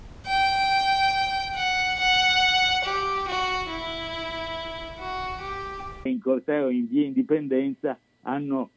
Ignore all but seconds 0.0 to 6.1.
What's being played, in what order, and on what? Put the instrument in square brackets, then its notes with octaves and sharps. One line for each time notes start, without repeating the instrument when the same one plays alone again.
[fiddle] G5
F#5
F#5
G4
F#4
E4
F#4
G4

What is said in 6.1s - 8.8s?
in corteo in via Indipendenza hanno